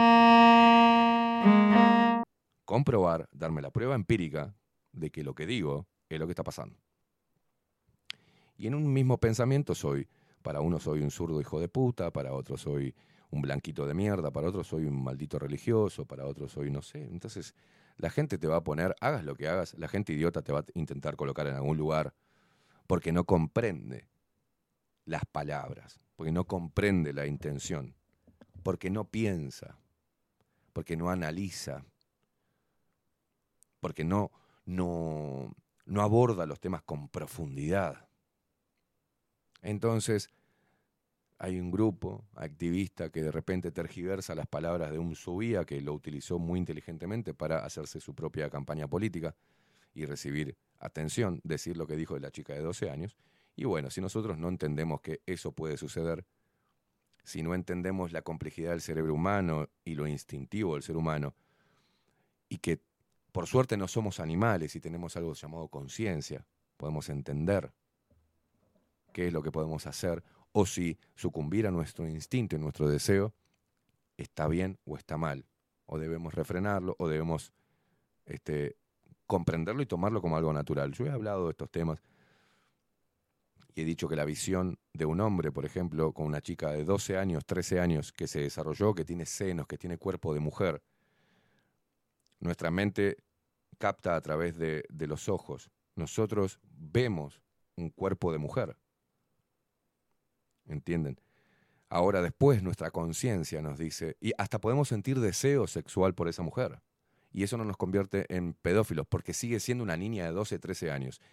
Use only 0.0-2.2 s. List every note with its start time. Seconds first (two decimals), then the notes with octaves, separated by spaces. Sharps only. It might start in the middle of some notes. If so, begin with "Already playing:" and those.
Already playing: A#3
1.42 G#3
1.72 A#3